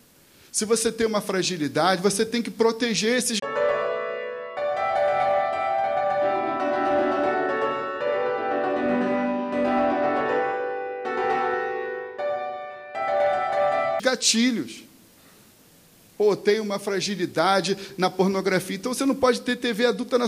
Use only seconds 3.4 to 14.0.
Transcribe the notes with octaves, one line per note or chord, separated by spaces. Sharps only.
A4 C#5
B4 D5
C#5 E5
D5 F#5
E5 G5
D5 F#5
E5 G5
D5 F#5
E5 G5
G5
D5 F#5
D5 F#5
D5 F#5
E4 G4
E4 G4
E4 G4
D4 F#4
E4 G4
D4 F#4
C#4 E4
D4 F#4
F#4 A4
A4 C#5
A4 C#5
B4 D5
A4
G4 B4
G4 B4
E4 G4
D4 F#4
D4 F#4
B3 D4
G3 B3
G3 B3
B3 D4
E4 G4
D4 F#4
D4 F#4
F#4 A4
A4 C#5
G4 B4
F#4 A4
G4 B4
F#4 A4
D5 F#5
E5 G5
D5 F#5
D5 F#5
E5 G5
D5 F#5
E5 G5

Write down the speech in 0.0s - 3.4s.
Se você tem uma fragilidade, você tem que proteger esses